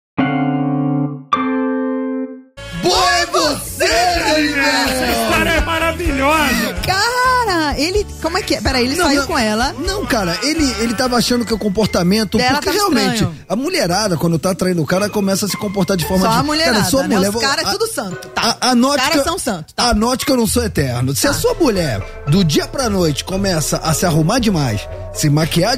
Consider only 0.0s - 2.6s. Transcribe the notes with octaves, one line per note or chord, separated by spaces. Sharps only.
D3 C4 C#4 F5 F#5
C4 A4 C5 D6